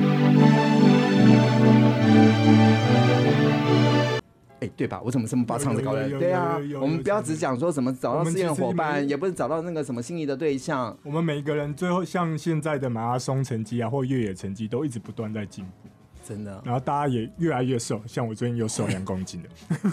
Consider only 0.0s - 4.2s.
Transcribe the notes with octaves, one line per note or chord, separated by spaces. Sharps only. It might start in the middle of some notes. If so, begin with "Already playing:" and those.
Already playing: D3 G3 B3
D3 A3 D4 A5
D3 G3 B3 D4
B2 A3 D4
B2 A3 D4
A2 A3 D4 G5
A2 A3 D4
B2 B3 D4
D3 A3 D4
B2 A3 D4 D5